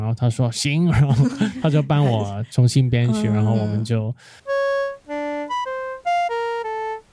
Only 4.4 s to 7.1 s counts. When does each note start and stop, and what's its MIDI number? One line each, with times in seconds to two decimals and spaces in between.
4.48 4.92 73
5.09 5.45 62
5.50 5.61 83
5.66 5.95 72
6.06 6.28 77
6.30 6.61 70
6.64 6.95 69